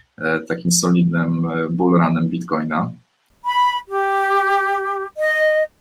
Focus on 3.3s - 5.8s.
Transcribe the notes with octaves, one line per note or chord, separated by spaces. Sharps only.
B5
G4
D#5